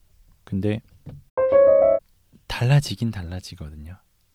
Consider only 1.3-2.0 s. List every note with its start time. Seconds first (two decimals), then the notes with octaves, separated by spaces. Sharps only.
1.37 C5
1.52 C#5
1.67 D#5
1.82 E5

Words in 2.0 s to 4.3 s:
달라지긴 달라지거든요.